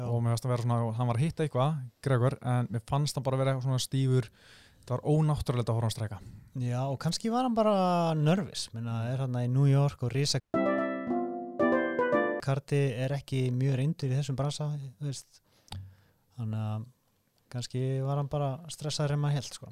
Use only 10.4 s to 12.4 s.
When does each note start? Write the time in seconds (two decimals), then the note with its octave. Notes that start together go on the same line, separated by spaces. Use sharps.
10.54 G3 C4 E4 G4 E5
10.66 D5
10.78 E5
11.07 B3 F4
11.60 B3 E4 G4 D5
11.72 C5
11.99 B4
12.12 A3 D4 F4 D5